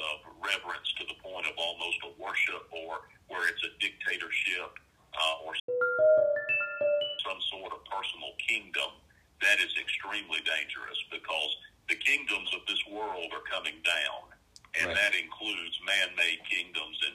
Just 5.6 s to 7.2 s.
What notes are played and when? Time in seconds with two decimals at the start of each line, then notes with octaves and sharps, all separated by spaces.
5.68 B4
5.81 F6
5.99 D#5
6.18 D5
6.36 A6
6.49 E7
6.60 F6
6.81 D5
7.01 F#7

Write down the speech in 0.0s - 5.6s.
of reverence to the point of almost a worship or where it's a dictatorship uh, or